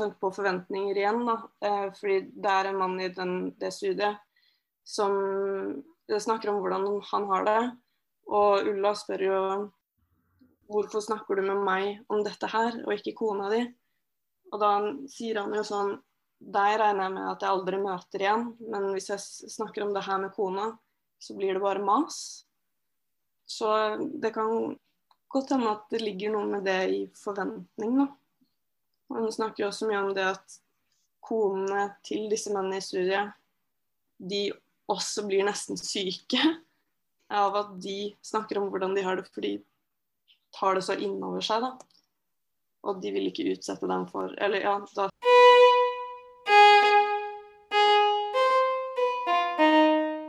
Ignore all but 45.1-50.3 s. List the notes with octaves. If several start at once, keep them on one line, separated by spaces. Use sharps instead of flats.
B4
G#4
G#4
C5
B4
F4
D#4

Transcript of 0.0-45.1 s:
tanke på forventninger igjen, da. Eh, fordi det er en mann i den, det studiet som snakker om hvordan han har det. Og Ulla spør jo hvorfor snakker du med meg om dette her, og ikke kona di? Og da sier han jo sånn Deg regner jeg med at jeg aldri møter igjen, men hvis jeg snakker om det her med kona, så blir det bare mas. Så det kan godt hende at det ligger noe med det i forventning. Da. Han snakker jo også mye om det at konene til disse mennene i studiet, de også blir nesten syke av at de snakker om hvordan de har det, for de tar det så innover seg. da. Og de vil ikke utsette dem for Eller ja, da